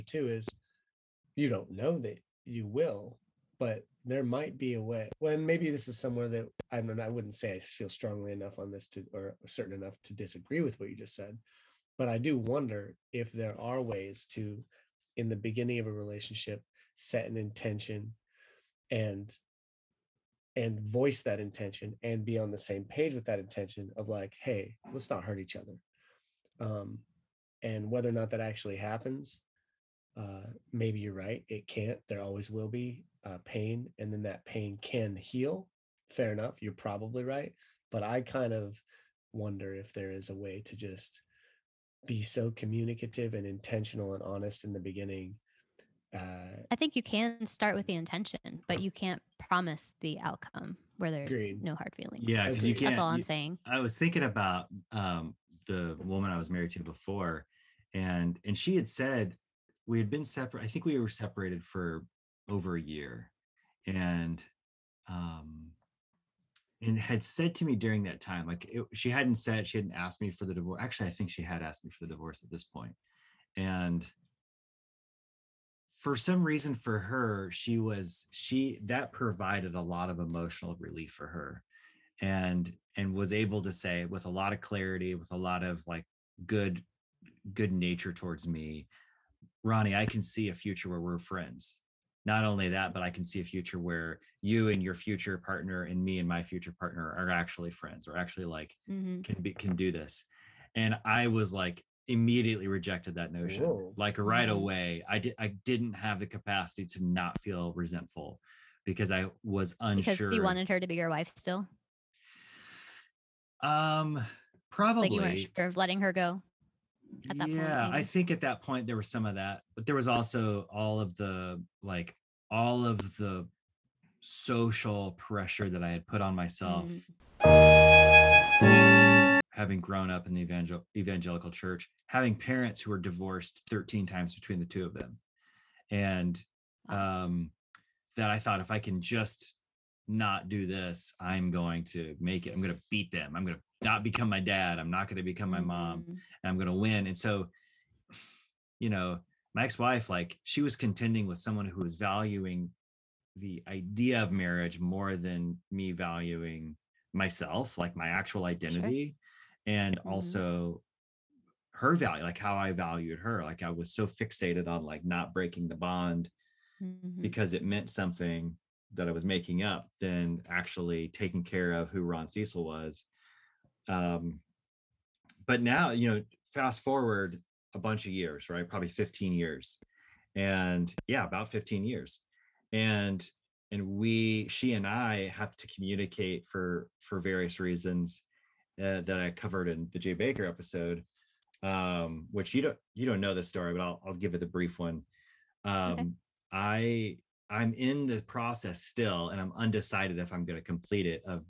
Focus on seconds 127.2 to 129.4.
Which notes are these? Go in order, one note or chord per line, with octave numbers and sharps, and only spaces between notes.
D#2 A#4 D#5 G#5
A2 G3 C#4 A5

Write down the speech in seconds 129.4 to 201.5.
having grown up in the evangel- evangelical church having parents who were divorced 13 times between the two of them. And um that i thought if i can just not do this i'm going to make it i'm going to beat them. I'm going to not become my dad i'm not going to become my mom mm-hmm. and i'm going to win. And so you know, my ex-wife, like she was contending with someone who was valuing the idea of marriage more than me valuing myself, like my actual identity, sure. and mm-hmm. also her value, like how I valued her. Like I was so fixated on like not breaking the bond mm-hmm. because it meant something that I was making up than actually taking care of who Ron Cecil was. Um, but now, you know, fast forward a bunch of years, right? Probably 15 years. And yeah, about 15 years. And and we she and I have to communicate for for various reasons uh, that I covered in the Jay Baker episode um which you don't you don't know the story but I'll I'll give it the brief one. Um okay. I I'm in the process still, and I'm undecided if I'm going to complete it of